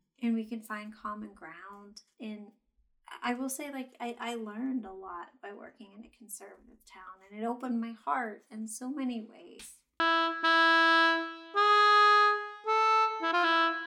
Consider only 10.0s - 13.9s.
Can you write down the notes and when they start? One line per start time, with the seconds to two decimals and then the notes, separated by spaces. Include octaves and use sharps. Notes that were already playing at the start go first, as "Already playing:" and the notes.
Already playing: E4
10.44 E4
11.56 G#4
12.67 A4
13.22 E4
13.33 F4
13.44 E4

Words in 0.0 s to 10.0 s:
and we can find common ground. And I will say, like, I, I learned a lot by working in a conservative town, and it opened my heart in so many ways.